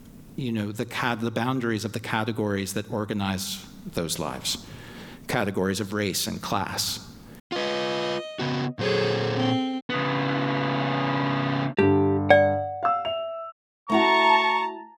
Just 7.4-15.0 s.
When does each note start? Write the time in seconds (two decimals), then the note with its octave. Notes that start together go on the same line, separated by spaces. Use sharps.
7.52 F4 B4 D#5
8.39 C#3 B3 F#4
8.79 A#2 F#3 G#4 A4 C5 C#5
9.35 C4
9.90 C#3 B3
11.79 G2 D3 G4
12.30 D5 F#5
12.83 F5 E6
13.05 E5 F7
13.90 A3 E4 F#4 A5 A#5 C#6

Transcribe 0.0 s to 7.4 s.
you know, the, the boundaries of the categories that organize those lives, categories of race and class.